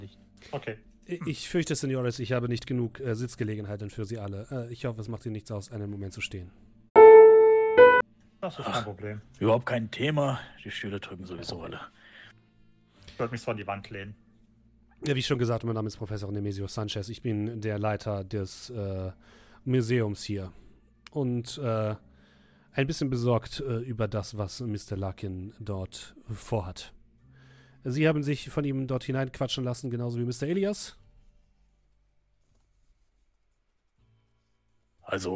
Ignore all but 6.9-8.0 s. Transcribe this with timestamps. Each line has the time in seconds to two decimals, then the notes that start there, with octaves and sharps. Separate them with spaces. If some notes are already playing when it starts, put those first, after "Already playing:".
6.96 A4
7.78 B4